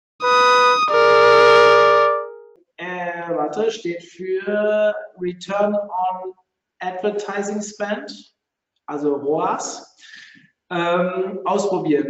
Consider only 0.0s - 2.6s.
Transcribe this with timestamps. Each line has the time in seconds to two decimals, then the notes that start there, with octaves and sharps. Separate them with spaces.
0.24 B4 D#6
0.91 G#4 A#4 D5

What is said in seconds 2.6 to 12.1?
äh, warte, steht für Return on Advertising Spend, also ROAS, ähm, ausprobieren.